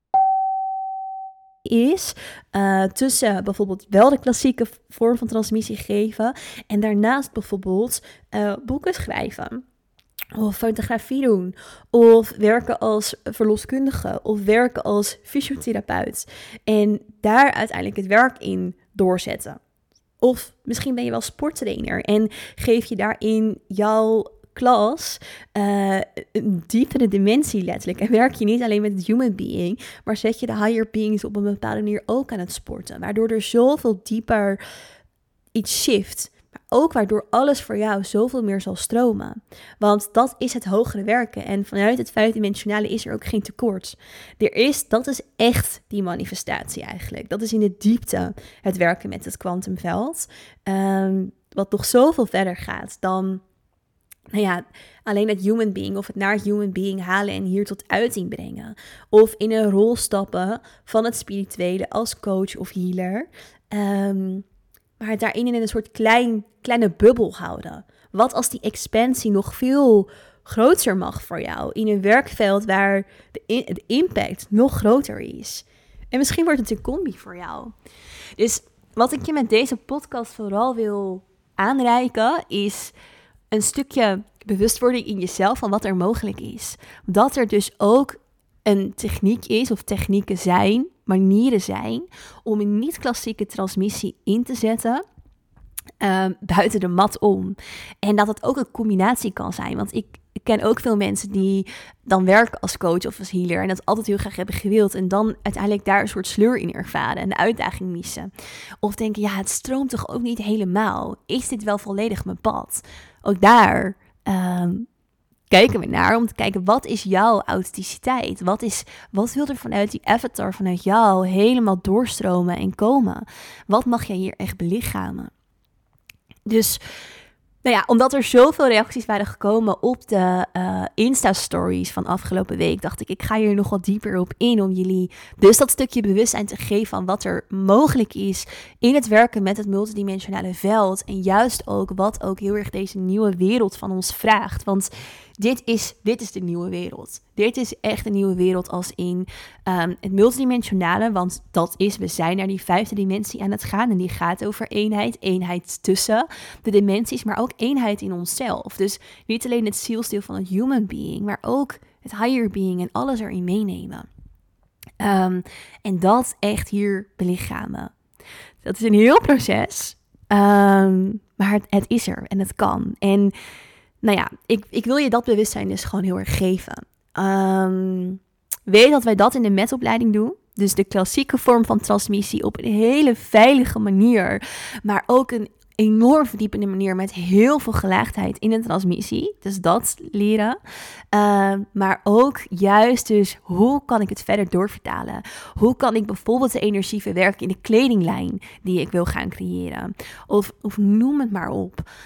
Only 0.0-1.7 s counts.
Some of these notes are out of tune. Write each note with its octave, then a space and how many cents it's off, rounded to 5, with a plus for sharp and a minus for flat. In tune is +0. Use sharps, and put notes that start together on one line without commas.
G5 -35